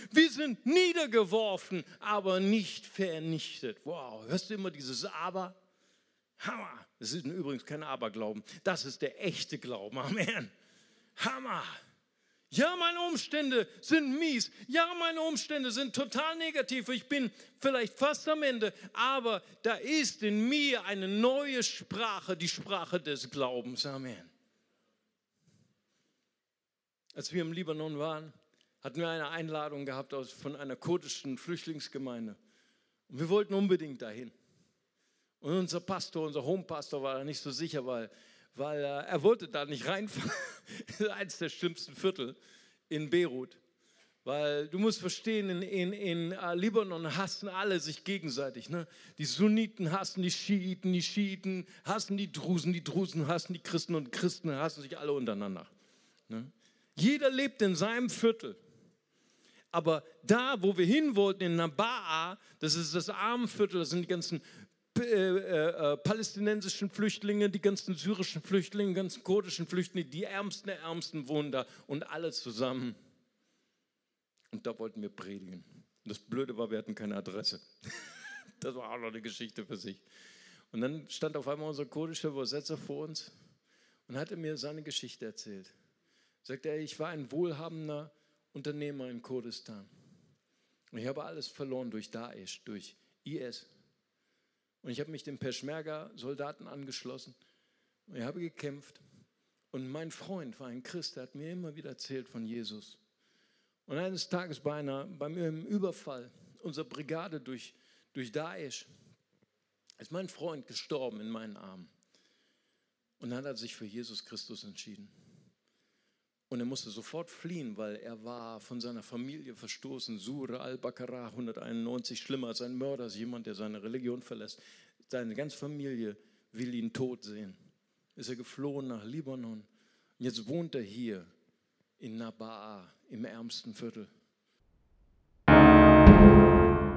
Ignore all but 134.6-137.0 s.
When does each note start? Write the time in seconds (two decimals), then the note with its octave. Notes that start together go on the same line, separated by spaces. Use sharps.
135.48 D2 C#3 D#4
136.06 F2 G#3